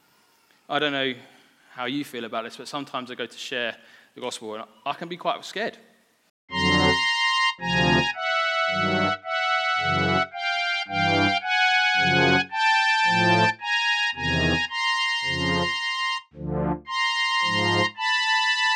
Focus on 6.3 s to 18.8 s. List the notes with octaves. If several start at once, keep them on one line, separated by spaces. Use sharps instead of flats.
F2 D3 F#3 A#5 C6
D2 C3 F3 G#5 A#5
E5 F#5
G2 D#3 F#3
E5 F#5
F#2 C#3 E3
F5 G5
G2 E3 F5 G5
F#5 G#5
F#2 C#3 F3
G5 A5
A2 F3
G#5 A#5
E2 C3 D#3 G#5 A#5
A#5 C6
F2 C#3 F3
D2 D3 F3
A#5 C6
G#2 F3
A5 B5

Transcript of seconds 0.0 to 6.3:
I don't know how you feel about this, but sometimes I go to share the gospel, and I can be quite scared.